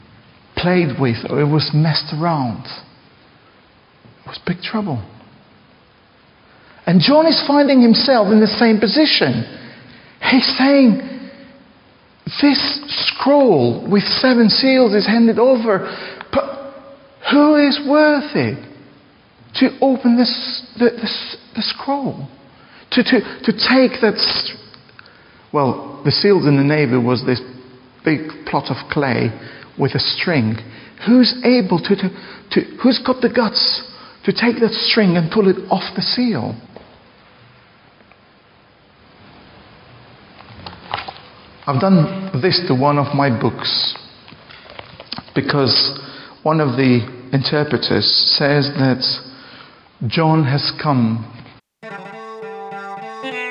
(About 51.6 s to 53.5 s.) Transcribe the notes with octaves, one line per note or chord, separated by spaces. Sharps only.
A3
G3
F#3
G3
A3
G3
G3
G3
A3
C4
B3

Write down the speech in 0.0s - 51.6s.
played with or it was messed around, it was big trouble. And John is finding himself in the same position. He's saying, This scroll with seven seals is handed over, but who is worthy to open this, the, the, scroll? To, to, to take that. Well, the seals in the Navy was this big plot of clay with a string. Who's able to, to, to who's got the guts to take that string and pull it off the seal? I've done this to one of my books because one of the interpreters says that John has come